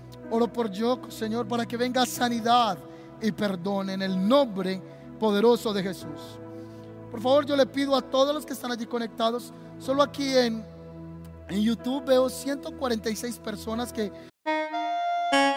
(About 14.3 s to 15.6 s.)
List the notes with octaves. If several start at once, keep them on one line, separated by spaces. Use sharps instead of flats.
D#4
F5
C#4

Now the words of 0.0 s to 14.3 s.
Oro por yo, Señor, para que venga sanidad y perdón en el nombre poderoso de Jesús. Por favor, yo le pido a todos los que están allí conectados, solo aquí en, en YouTube veo 146 personas que